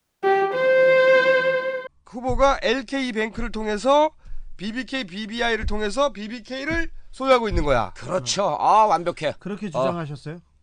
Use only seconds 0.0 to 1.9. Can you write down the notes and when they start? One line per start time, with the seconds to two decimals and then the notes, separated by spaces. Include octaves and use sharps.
0.24 G4
0.54 C5